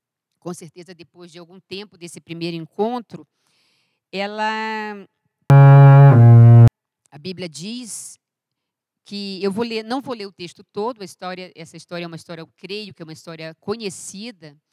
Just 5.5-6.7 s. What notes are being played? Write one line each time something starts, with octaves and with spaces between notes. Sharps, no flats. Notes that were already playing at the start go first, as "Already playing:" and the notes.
Already playing: C#3
A#2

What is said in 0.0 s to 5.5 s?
com certeza depois de algum tempo desse primeiro encontro, ela,